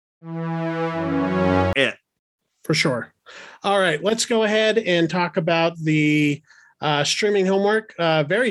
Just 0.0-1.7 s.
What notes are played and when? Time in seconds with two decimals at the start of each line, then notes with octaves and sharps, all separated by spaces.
0.21 E3
0.91 F#2 C#4